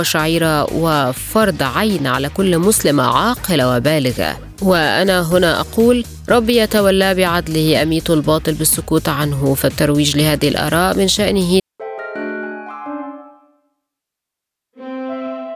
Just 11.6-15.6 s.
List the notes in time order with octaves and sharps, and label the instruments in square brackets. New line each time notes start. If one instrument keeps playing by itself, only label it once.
[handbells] A4 C5 E5 G5
G#4 D#5 F6 A#6
A3 D4 F#4 D#5 F#6 D7
G#5
F#5 G#5 C6 D6 E6
C#4 D4 D5
[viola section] C4
[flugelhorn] E5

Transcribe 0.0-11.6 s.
شعيرة وفرض عين على كل مسلمة عاقلة وبالغة وأنا هنا أقول ربي يتولى بعدله أميت الباطل بالسكوت عنه فالترويج لهذه الآراء من شأنه